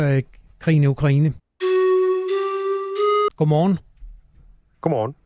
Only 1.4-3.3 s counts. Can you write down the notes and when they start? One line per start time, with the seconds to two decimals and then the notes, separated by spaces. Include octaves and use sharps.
1.61 F#4
2.29 G4
2.96 G#4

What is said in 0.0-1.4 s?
af krigen i Ukraine.